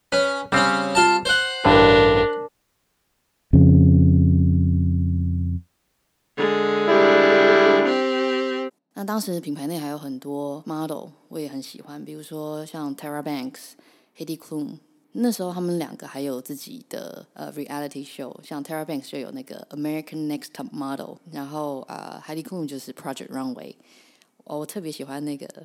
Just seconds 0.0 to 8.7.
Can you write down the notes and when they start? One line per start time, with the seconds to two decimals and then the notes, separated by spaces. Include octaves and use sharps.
0.12 C#4 B4
0.52 C#3 G3 C4 C#4
0.95 F4 A5
1.25 C5 F#5
1.65 A1 G2 D3 D4 A#4
3.53 F2 C#3
6.37 D3 G#3
6.89 G3 D4 E4
7.85 C4 G4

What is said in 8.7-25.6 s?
那当时品牌内还有很多 model，我也很喜欢，比如说像 Tara Banks、Heidi Klum。那时候他们两个还有自己的呃 reality show，像 Tara Banks 就有那个 American Next Top Model，然后啊、呃、Heidi Klum 就是 Project Runway。我特别喜欢那个